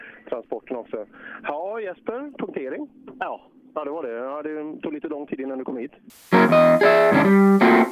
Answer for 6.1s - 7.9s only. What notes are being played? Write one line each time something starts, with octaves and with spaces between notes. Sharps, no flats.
F#3 A#3 C#4 A#4
E2 D#5
G#4 D5 E5
G#2 C3 D#3 C#4 D4
G3
A3 A#3 C4 F4 F#4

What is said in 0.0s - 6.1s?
transporten också. Ja, Jesper, punktering? Ja. Ja, det var det. Ja, det tog lite lång tid innan du kom hit.